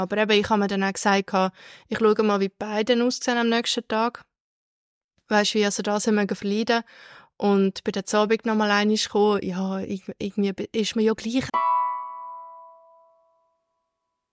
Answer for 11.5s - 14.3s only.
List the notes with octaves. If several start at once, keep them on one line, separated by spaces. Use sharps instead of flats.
E5 B5 C#6 D6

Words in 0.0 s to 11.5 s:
Aber eben, ich habe mir dann auch gesagt, ich schaue mal, wie die Beine aussehen am nächsten Tag. Weißt du, wie also das haben wir verleiden. Und bei der Abend noch mal einmal gekommen, ja, irg- irgendwie ist mir ja gleich